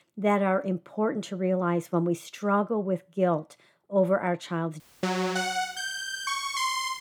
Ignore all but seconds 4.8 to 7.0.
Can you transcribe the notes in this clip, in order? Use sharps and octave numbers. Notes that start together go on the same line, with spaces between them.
F#3
F#5
G6
C#6
C6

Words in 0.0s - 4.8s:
that are important to realize when we struggle with guilt over our child's